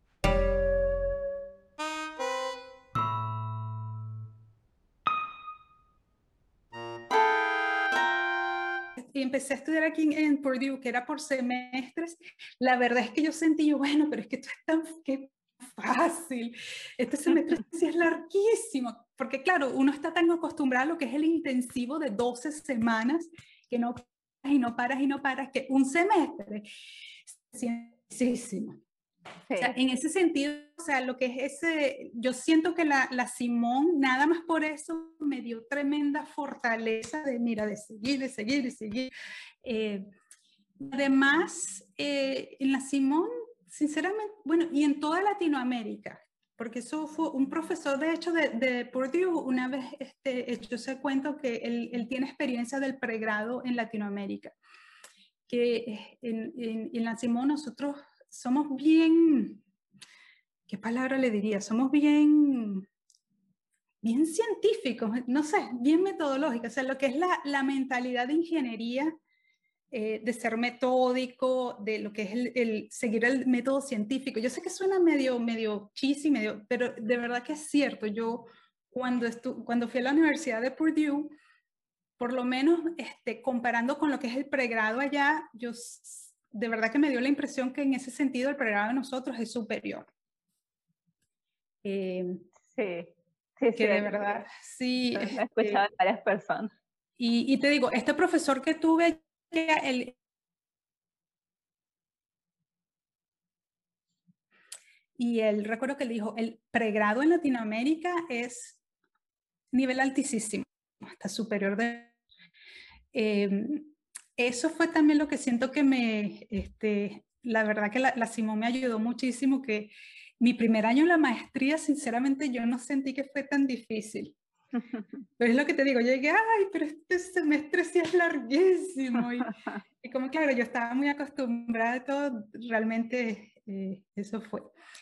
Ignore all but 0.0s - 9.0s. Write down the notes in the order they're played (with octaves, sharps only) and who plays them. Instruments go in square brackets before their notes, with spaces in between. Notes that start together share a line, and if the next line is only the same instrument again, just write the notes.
[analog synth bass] F1 [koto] G3 [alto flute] C#5
[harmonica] D#4
[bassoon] C4 [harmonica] B4
[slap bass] A2 [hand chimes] B5 E6
[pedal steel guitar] D#6
[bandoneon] A#2 A#5
[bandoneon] E4 G#4 F5 [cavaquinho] A4 B5 [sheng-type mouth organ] G5
[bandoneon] F4 [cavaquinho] E5 A#5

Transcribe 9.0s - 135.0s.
y, empecé a estudiar aquí en, Purdue, que era por semestres, la verdad es que yo sentí, bueno, pero es que esto es tan qué fácil, este semestre es larguísimo, porque claro, uno está tan acostumbrado a lo que es el intensivo de 12 semanas, que no y no paras y no paras, que un semestre muchísimo. en ese sentido, o sea, lo que es ese, yo siento que la, la, Simón, nada más por eso, me dio tremenda fortaleza de, mira, de seguir, de seguir, de seguir. Eh, además, eh, en la Simón, sinceramente, bueno, y en toda Latinoamérica, porque eso fue un profesor, de hecho, de, de Purdue, una vez este, yo se cuento que él, tiene experiencia del pregrado en Latinoamérica que en, en, la Simón nosotros somos bien, ¿qué palabra le diría? Somos bien, bien científicos, no sé, bien metodológicos, o sea, lo que es la, la mentalidad de ingeniería, eh, de ser metódico, de lo que es el, el, seguir el método científico. Yo sé que suena medio, medio cheesy, medio, pero de verdad que es cierto. Yo cuando, cuando fui a la Universidad de Purdue, por lo menos este, comparando con lo que es el pregrado allá, yo de verdad que me dio la impresión que en ese sentido el pregrado de nosotros es superior. Eh, sí, sí, que de verdad, sí. He este, escuchado a varias personas. Y, y, te digo, este profesor que tuve, y él recuerdo que él dijo, el pregrado en Latinoamérica es nivel altísimo, hasta superior de Em, eso fue también lo que siento que me, este, la verdad que la, la Simón me ayudó muchísimo, que mi primer año en la maestría, sinceramente, yo no sentí que fue tan difícil. Pero es lo que te digo, llegué, ay, pero este semestre sí es larguísimo. Y, y como claro, yo estaba muy acostumbrada a todo, realmente eh, eso fue.